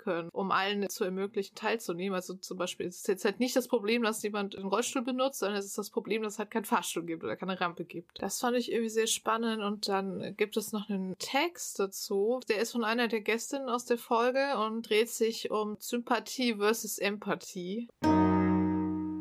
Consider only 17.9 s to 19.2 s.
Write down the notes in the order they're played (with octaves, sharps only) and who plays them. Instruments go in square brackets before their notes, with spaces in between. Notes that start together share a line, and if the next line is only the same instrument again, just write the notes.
[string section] F#2 [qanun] D#4